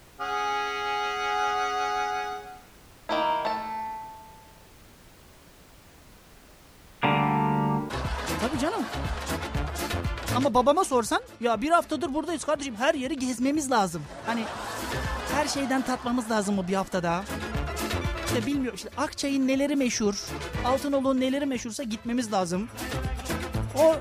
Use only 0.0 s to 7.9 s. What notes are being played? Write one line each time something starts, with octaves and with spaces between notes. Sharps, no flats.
C#4 G#4 F#5
D#3 A#3 E4
A3 A5
D2 D3 G3 A#3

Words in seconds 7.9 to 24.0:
Tabii canım. Ama babama sorsan ya bir haftadır buradayız kardeşim her yeri gezmemiz lazım. Hani her şeyden tatmamız lazım o bir haftada. İşte bilmiyor işte Akçay'ın neleri meşhur, Altınoluk'un neleri meşhursa gitmemiz lazım. O